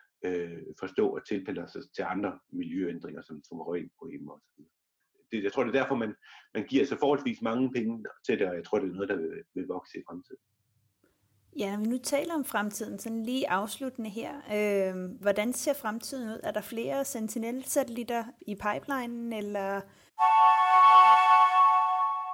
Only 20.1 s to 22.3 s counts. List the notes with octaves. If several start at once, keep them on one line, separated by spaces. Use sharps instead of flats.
F#5 A5 C#6